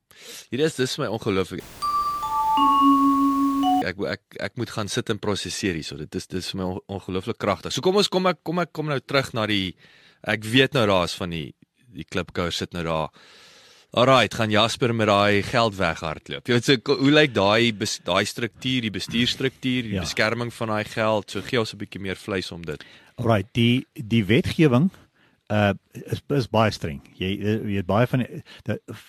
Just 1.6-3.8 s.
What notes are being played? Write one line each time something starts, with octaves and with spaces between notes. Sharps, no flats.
D6
A5
C#4
F#5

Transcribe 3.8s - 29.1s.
Ek ek ek moet gaan sit en prosesseer hierso. Dit is dis vir my on- ongelooflik kragtig. So kom ons kom ek kom ek kom nou terug na die ek weet nou daar's van die die klipkouer sit nou daar. Alraight, gaan Jasper met daai geld weghardloop. Jy weet so hoe lyk daai daai struktuur, die bestuurstruktuur, die Ja. beskerming van daai geld. So gee ons 'n bietjie meer vleis om dit. Alright, die die wetgewing uh is is baie streng. Jy jy baie van die, die